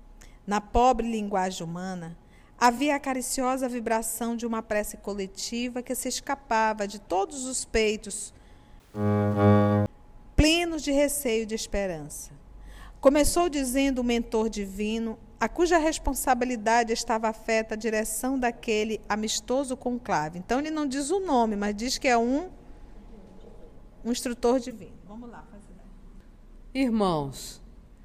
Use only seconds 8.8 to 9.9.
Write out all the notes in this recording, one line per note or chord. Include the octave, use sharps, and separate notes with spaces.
G#2
G#2